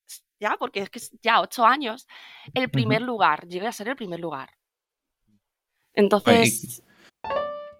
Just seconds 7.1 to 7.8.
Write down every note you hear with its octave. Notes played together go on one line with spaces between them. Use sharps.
A5
C#5
D5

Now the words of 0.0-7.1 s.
ya, porque es que ya ocho años, el primer lugar, llegue a ser el primer lugar. Entonces...